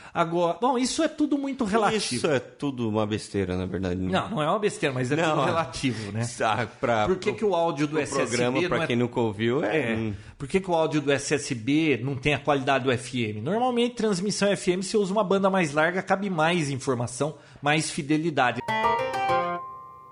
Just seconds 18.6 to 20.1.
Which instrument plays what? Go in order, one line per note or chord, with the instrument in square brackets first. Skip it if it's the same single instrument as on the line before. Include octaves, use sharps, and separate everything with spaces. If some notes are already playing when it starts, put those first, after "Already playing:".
Already playing: [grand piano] A#5
[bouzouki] A3
[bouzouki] A#4 [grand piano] A#5 D6
[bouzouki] C4
G4
[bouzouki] F3 [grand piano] C6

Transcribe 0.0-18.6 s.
Agora, bom, isso é tudo muito relativo. Isso é tudo uma besteira, na verdade. Não, não é uma besteira, mas é Não. tudo relativo, né? Ah, pra, Por que, que o áudio do o SSB programa, pra é quem nunca ouviu, é... É. Por que, que o áudio do SSB não tem a qualidade do FM? Normalmente, transmissão FM, você usa uma banda mais larga, cabe mais informação, mais fidelidade.